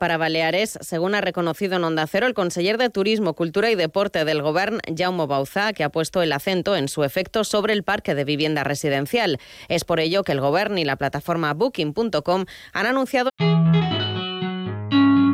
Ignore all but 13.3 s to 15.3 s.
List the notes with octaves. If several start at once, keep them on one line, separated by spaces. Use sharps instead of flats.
E3 G#4
E2
G#4
F#4
G#2 E4
F#4
F#3
F#3
G#2
G#2 C#4
F#3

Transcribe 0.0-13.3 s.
para Baleares, según ha reconocido en Onda Cero el conseller de Turismo, Cultura y Deporte del Gobierno, Jaume Bauzá, que ha puesto el acento en su efecto sobre el parque de vivienda residencial. Es por ello que el Gobierno y la plataforma Booking.com han anunciado